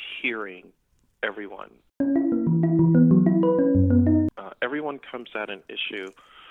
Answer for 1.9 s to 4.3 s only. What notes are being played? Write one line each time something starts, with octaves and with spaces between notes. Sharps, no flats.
C#4
E4
A#3
E3
E4
E3
B3
F#3
E4
B4
C#4
F#2
B3
D#4